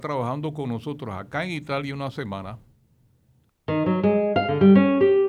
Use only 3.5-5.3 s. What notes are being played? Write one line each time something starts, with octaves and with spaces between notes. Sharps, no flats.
D#3
F#3
G#3
F5
D3
G3
C#4
G4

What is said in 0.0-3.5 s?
trabajando con nosotros acá en Italia una semana